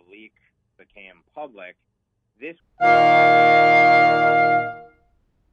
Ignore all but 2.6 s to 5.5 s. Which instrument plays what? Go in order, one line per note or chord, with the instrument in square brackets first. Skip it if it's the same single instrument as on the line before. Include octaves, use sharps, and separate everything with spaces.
[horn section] A#2 D#3 F5